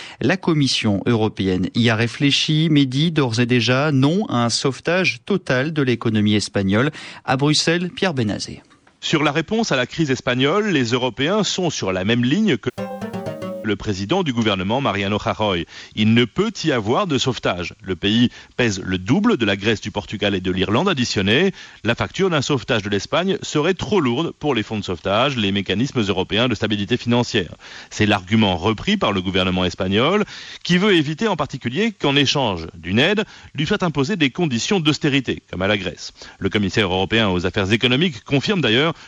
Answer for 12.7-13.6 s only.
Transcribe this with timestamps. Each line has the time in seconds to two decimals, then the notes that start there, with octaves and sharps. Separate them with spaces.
12.78 G3 C5
12.90 C5
13.02 A3 A#4
13.13 F#3 G4
13.26 D#3 D#4
13.42 F#3